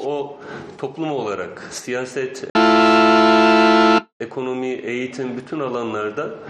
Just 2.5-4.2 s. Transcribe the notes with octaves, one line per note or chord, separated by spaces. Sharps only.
A3 E4 F4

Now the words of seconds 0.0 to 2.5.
o toplum olarak siyaset,